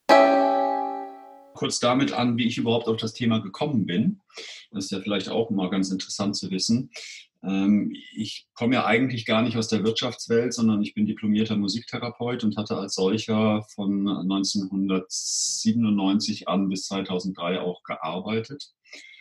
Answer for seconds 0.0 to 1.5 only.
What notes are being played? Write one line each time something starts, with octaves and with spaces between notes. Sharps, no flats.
C#4 G4 E5